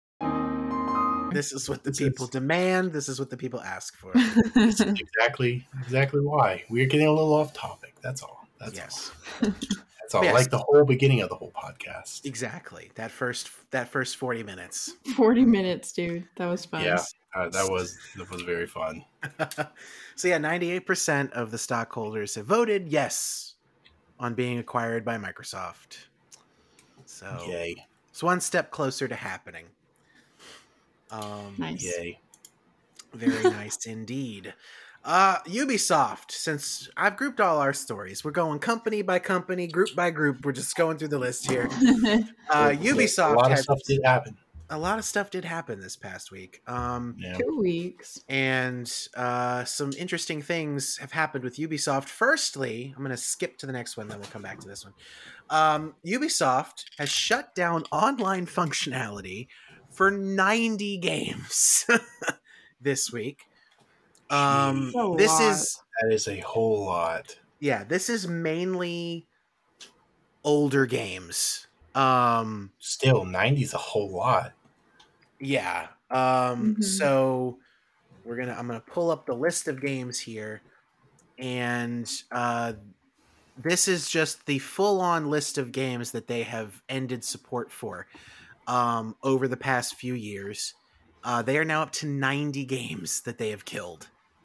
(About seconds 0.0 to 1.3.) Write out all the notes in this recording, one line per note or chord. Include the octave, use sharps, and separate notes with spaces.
D#2 D#3 C4 D#4 G#5
C6
C6
D#6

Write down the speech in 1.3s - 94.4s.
This is what the This people is- demand. This is what the people ask for. exactly exactly why. We're getting a little off topic. That's all. That's yes, all. That's all. Yes. Like the whole beginning of the whole podcast. exactly. That first that first forty minutes. 40 minutes, dude. That was fun. Yeah. Uh, that was that was very fun. so yeah, ninety eight percent of the stockholders have voted yes on being acquired by Microsoft. So Yay. it's one step closer to happening. Um, Nice. Yay. Very nice indeed. Uh, Ubisoft, since I've grouped all our stories, we're going company by company, group by group. We're just going through the list here. Uh, Yeah, Ubisoft A lot of had stuff did happen. a lot of stuff did happen this past week. Um, Yeah. Two weeks. and uh, some interesting things have happened with Ubisoft. Firstly, I'm going to skip to the next one, then we'll come back to this one. Um, Ubisoft has shut down online functionality for 90 games this week. Um, this That's a is That is a whole lot. yeah, this is mainly older games. Um, Still, 90's a whole lot. Yeah. Um Mhm. so we're going to I'm going to pull up the list of games here and uh this is just the full-on list of games that they have ended support for um over the past few years. Uh they are now up to 90 games that they have killed.